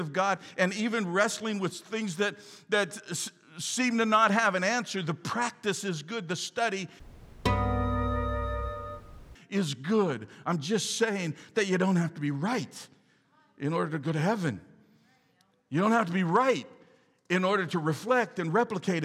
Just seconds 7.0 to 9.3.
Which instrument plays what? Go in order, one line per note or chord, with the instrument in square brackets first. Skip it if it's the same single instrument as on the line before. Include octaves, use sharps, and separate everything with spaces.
[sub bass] B1 [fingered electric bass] G2 C4 [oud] B3 [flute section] A#4 D5 D#6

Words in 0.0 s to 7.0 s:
of God and even wrestling with things that, that seem to not have an answer. The practice is good, the study